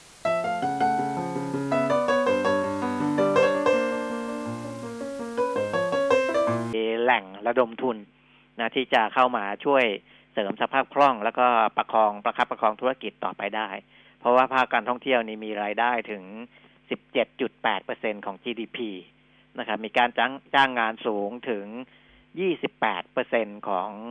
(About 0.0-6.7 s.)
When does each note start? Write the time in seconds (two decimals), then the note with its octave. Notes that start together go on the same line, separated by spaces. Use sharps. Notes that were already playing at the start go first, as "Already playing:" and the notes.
0.25 F3 E5
0.44 A3 F5
0.62 C#3 F#5
0.80 A3 F#5
0.98 C#3
1.17 F3
1.35 C#3
1.53 C#3
1.71 B3 E5
1.90 B3 D5
2.08 B3 C#5
2.26 G2 C5
2.45 G2 C#5
2.63 G2
2.82 B3
3.00 D3
3.18 G3 D5
3.36 D4 C5
3.43 C#5
3.54 D4
3.66 C5
3.73 A#3
3.91 D4
4.10 A#3
4.28 D4
4.46 A#2
4.64 C#4
4.83 A#3
5.01 C#4
5.19 A#3
5.37 C#4 B4
5.55 G#2 C5
5.73 F3 C#5
5.92 C#4 C#5
6.10 C4 C5
6.29 E4
6.34 D5
6.47 A#2